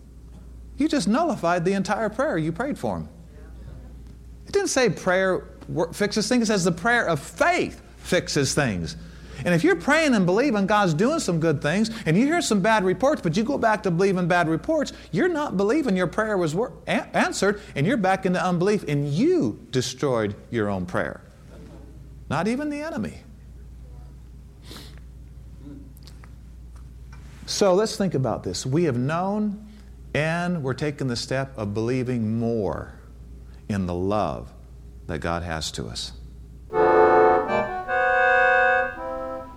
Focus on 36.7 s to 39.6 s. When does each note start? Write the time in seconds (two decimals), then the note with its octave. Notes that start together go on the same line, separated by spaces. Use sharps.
36.71 F2 D3 F3 B3 F#4 A4
37.47 B2 G#3 A#3 D5 G5 A5
37.67 F#4
37.87 B3 C5 C#5 F#5
38.96 C4 E4